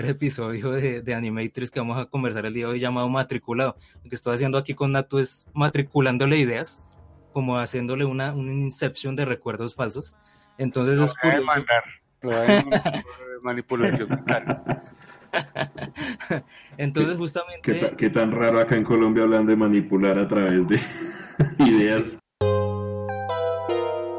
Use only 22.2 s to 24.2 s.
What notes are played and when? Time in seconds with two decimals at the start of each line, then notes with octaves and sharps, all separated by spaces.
22.41 G2 G#4 C5
23.09 G5
23.29 B4 E5
23.69 F4 A#4 D#5